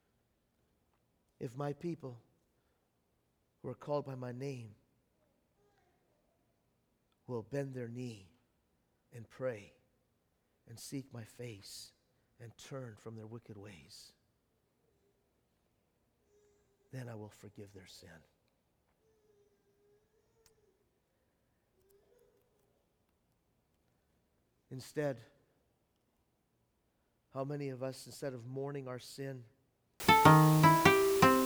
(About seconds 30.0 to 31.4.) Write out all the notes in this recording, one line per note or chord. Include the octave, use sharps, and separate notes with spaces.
A4
D#3
E4
G4
C4